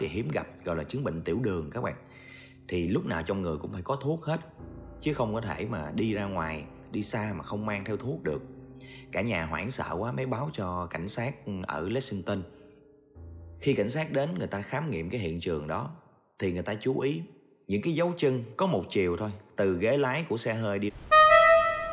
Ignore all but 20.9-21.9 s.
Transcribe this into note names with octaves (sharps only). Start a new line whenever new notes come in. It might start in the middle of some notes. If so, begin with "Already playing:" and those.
D#5
E5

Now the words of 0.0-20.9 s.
thì hiếm gặp, gọi là chứng bệnh tiểu đường các bạn. Thì lúc nào trong người cũng phải có thuốc hết, chứ không có thể mà đi ra ngoài, đi xa mà không mang theo thuốc được. Cả nhà hoảng sợ quá mới báo cho cảnh sát ở Lexington. Khi cảnh sát đến, người ta khám nghiệm cái hiện trường đó, thì người ta chú ý những cái dấu chân có một chiều thôi, từ ghế lái của xe hơi đi